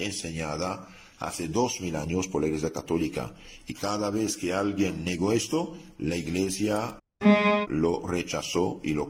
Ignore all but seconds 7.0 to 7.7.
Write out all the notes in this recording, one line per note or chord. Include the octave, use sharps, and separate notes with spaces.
G#3